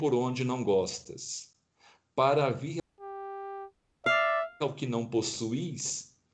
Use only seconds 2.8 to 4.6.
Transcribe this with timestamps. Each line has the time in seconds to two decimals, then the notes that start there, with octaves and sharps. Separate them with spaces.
3.01 G4
4.06 D5 E5 F5